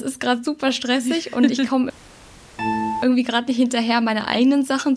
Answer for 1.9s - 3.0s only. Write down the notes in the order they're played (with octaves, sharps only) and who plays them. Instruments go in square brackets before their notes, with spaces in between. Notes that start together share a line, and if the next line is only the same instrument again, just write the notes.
[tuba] A2 [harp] A5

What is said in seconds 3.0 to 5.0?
irgendwie gerade nicht hinterher, meine eigenen Sachen,